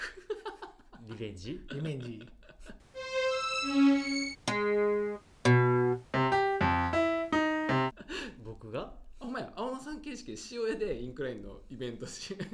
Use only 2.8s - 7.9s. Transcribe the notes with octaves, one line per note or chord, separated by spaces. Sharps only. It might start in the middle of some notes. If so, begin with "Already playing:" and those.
C5
E6
C#4
C#7
G#3
B2
C3
G4
F2
E4
D#4
C3